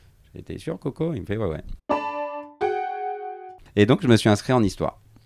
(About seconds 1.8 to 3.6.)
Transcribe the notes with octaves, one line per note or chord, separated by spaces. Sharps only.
D4 D5 A5 B5
F#4 G#4 F#5 G5